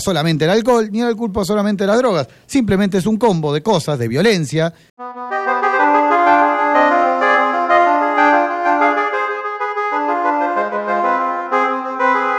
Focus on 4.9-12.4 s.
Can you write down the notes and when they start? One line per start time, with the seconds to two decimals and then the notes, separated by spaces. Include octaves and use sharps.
4.99 B3
5.15 B3
5.31 G4 D#5
5.46 B3 C5
5.62 G4 G#4
5.73 C5
5.79 D4 B4
5.94 G#4
6.10 F4 G#4
6.26 D4 G5
6.41 G#4
6.58 D4
6.74 C4 D#5
6.90 F4
7.06 C4
7.21 G#4 D5
7.38 C4
7.53 F4
7.69 F4 D#5
7.86 D4
8.01 G#4
8.17 D4 G5
8.33 F4
8.49 F4
8.65 D4 G5
8.80 G#4 F5
8.96 G#4 D5
9.12 G#4 C5
9.29 G#4
9.44 G#4
9.60 G#4 B4
9.76 G#4
9.92 D4 B4
10.07 F4 G#4
10.24 D4 B4
10.40 F4 C5
10.56 G#3 C5
10.71 G#3 B4
10.87 F4 C5
11.03 C4 B4
11.19 F4
11.36 C4
11.51 C4 G#4
11.67 C4
11.83 C4
11.99 C4 B4
12.14 G#4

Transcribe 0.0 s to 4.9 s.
solamente el alcohol, ni la culpa solamente las drogas. Simplemente es un combo de cosas, de violencia,